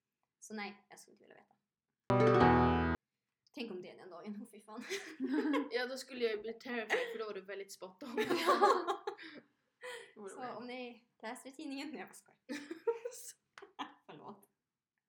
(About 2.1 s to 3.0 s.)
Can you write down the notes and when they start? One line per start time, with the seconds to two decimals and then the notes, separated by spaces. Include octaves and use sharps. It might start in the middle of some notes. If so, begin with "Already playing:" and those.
Already playing: B2 G3
2.20 A4
2.27 G4
2.34 F#4
2.40 E2 E4